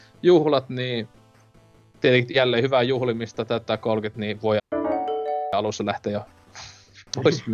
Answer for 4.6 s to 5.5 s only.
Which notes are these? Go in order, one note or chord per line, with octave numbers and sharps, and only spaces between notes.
D4 E4 A4
C#4 D#4
D5 F#5
A4
D5 F#5